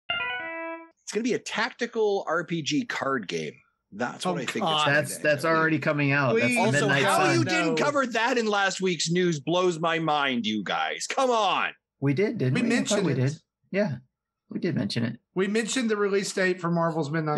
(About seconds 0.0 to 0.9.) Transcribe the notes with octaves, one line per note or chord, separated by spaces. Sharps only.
F5
B4
F#5
E4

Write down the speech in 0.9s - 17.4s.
It's going to be a tactical RPG card game. That's what Oh, I think. God. it's gonna That's be. that's already coming out. That's Please. the Also, Midnight how Sun. you Sun. didn't cover that in last week's news blows my mind, you guys. Come on. We did, didn't We we? Mentioned we it. did. Yeah, we did mention it. We mentioned the release date for Marvel's Midnight.